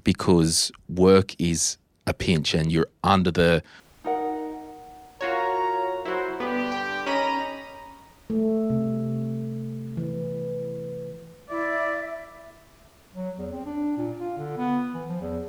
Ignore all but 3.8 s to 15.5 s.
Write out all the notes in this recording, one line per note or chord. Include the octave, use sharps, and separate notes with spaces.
D#4 A#4 F#5
F4 F#4 A#4 C#5 A#5
F#3 E4 F#4 C5
G2 D3 B3 G4 B4
G5
D#3 C#4 D#5 A#5 B5 D#7
A3
C3
E3
E4 D5 E5
F#3
E2
C4
D4
A#2
F4
D3
B3
E3
F3
E2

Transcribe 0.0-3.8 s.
because work is a pinch and you're under the